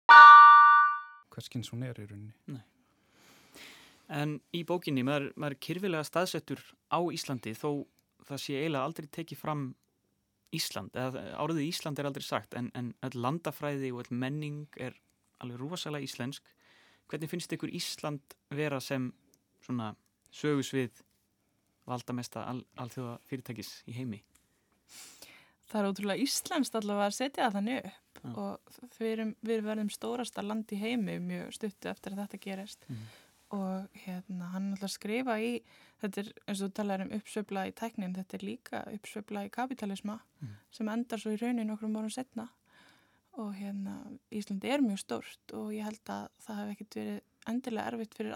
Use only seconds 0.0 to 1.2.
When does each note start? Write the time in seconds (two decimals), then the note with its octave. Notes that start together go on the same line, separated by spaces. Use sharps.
0.09 A#5 D6 F#6